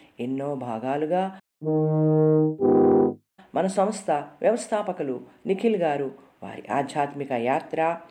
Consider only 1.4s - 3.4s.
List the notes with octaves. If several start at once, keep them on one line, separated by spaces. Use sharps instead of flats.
D#3
G#2 D#3 B3 F4 G4